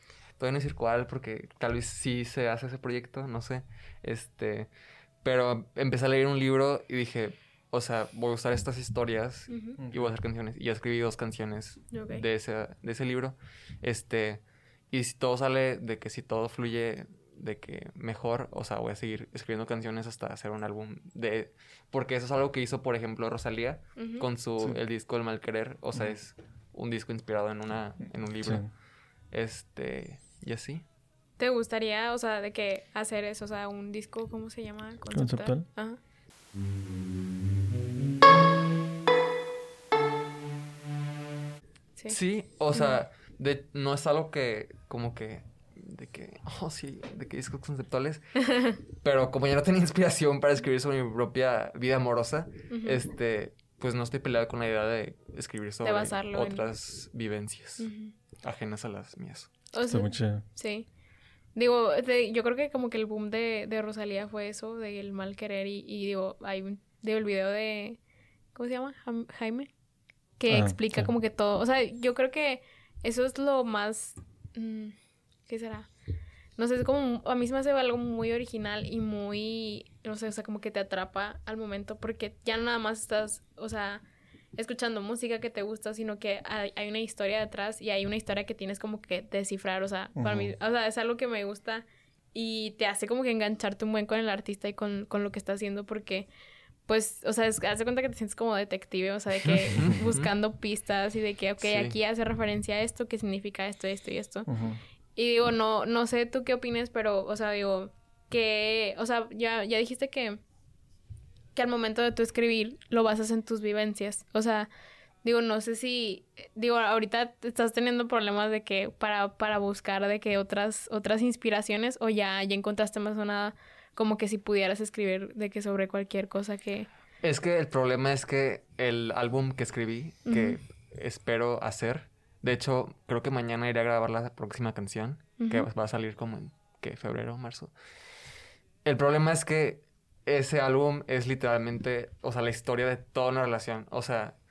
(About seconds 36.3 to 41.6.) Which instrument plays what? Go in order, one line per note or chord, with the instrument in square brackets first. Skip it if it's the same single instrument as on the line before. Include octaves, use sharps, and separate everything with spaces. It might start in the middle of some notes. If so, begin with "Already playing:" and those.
[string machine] G2
F#2
F#2
G2
B2
C#3
[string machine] E3 [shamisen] C#5
[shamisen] B4
[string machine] D3 [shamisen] A4
[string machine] D3
D3